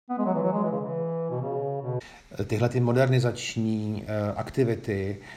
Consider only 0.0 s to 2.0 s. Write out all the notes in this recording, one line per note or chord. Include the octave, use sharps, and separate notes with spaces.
B3
G#3
F#3
E3
F#3
G#3
E3
C#3
E3
B2
C#3
B2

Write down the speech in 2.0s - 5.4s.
e, tyhle ty modernizační aktivity